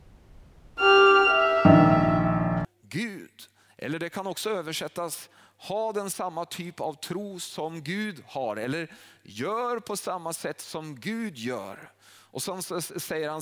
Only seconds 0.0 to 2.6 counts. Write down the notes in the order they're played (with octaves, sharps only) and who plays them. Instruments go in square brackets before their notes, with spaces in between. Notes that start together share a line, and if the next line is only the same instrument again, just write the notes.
[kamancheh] G4 F6
E5
[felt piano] A#1 D#3